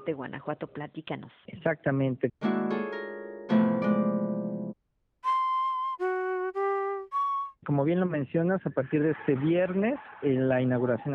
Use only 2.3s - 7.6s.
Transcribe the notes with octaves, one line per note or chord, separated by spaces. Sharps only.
D#3 G#3 A#3 D4 E4 F#4
F4 G#4 A4 C#5
A#4
A2 C3 E3 F3 A3 B3
G#3 D5
C6
F#4
G4
C#6